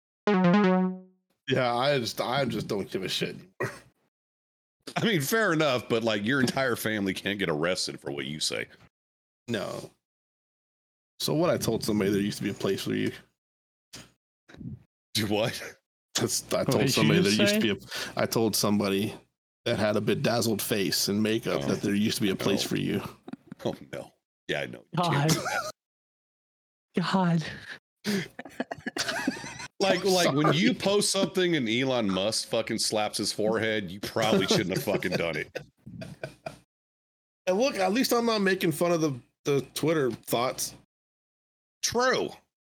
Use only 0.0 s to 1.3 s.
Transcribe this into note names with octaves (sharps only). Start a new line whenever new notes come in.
G#3
F#3
F3
G#3
F#3